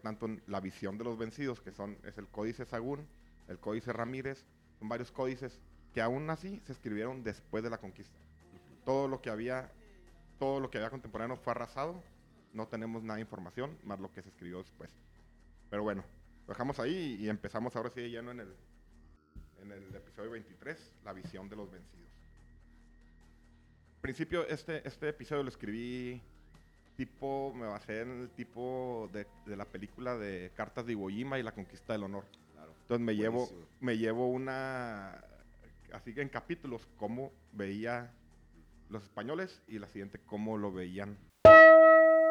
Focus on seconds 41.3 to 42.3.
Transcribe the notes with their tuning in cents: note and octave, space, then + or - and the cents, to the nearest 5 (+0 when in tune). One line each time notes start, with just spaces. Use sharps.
E5 -40